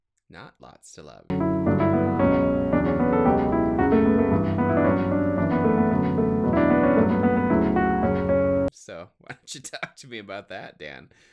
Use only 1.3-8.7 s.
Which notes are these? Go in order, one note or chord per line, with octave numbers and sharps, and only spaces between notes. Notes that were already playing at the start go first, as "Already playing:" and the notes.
Already playing: F#2 D3 F#3
E4
G2 D3 F#3 D4
E4
B3
B3
C#2 B2 F#3 C#4
E2 C#3 F#3 D4
C#4
B3
A4
C#2 B2 F#3 G4
E4
F#2 C#3 F#3 F#4
A3
B3
A3
G2 E3
B3
E4
D4
G2 F#3 C#4
D4
F#2 E3 D4
B3
A3
B3
F#2 D3 F#3 B3
A3
E2 B2 F#3 B3
E4
D4
B3
C#4
G2 F#3 A3
B3
B3
B3
D2 C#3 F#3 E4
F#4
F#2 C#3 F#3 C#4
C#4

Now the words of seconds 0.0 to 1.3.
not lots to love.